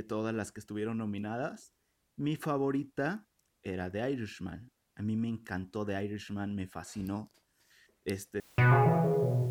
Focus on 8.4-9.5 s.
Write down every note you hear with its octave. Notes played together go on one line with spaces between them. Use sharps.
B2
C#3
E3
C#3
B2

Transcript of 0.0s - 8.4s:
todas las que estuvieron nominadas, mi favorita era The Irishman. A mí me encantó The Irishman, me fascinó. Este,